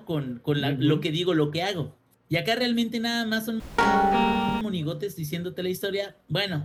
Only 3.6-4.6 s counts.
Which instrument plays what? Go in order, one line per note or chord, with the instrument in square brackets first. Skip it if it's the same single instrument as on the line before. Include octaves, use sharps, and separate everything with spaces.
[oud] G3 G#3 C#4 [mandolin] G4 A4 F#5 [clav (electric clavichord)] A#4
[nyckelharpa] A#3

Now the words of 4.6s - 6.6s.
monigotes diciéndote la historia. Bueno,